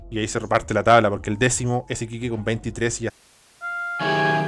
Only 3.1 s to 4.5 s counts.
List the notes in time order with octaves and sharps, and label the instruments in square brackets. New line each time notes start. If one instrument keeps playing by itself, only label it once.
[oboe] F5
[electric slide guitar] D#3 F#3 E4 [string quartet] G4 G#4 G5 [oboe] C#5 [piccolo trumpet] G#5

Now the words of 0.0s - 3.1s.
Y ahí se reparte la tabla porque el décimo es Iquique con 23 y ya